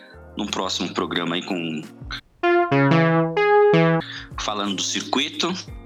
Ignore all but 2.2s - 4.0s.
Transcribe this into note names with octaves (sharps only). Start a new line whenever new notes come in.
F4
C#3
E3
G#4
E3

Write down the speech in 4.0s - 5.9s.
falando do circuito.